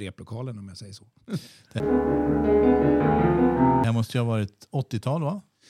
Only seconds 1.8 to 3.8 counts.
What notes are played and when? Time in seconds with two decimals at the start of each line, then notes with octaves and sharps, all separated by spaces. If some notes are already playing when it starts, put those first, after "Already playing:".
Already playing: D2 D3 G#3
1.89 B3
2.07 D3
2.26 D2
2.44 G#3
2.63 B3
2.81 D3
3.00 D2
3.19 F3
3.38 B3
3.56 C3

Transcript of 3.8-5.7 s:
här måste ju ha varit 80-tal va?